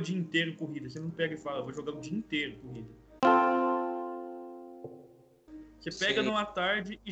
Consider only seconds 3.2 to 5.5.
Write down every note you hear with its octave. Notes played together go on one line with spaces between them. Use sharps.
C4 F4 A4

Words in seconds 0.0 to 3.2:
dia inteiro corrida, você não pega e fala, vou jogar o dia inteiro corrida.